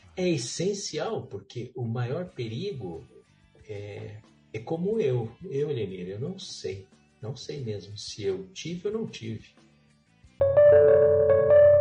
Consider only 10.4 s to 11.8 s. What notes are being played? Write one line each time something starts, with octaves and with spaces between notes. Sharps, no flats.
C#5
D5
A4
C#5
C#5
D5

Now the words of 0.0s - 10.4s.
é essencial, porque o maior perigo é, é como eu, eu, Lenir, eu não sei, não sei mesmo se eu tive ou não tive.